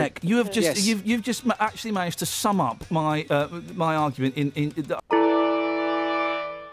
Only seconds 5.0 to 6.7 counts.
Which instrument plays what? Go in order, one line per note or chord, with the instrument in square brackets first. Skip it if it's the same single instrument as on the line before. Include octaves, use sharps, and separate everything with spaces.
[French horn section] E3 D5 [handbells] E4 A4 A#5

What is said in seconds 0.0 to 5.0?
heck, you have just Yes. you've, you've just actually managed to sum up my uh, my argument in, in that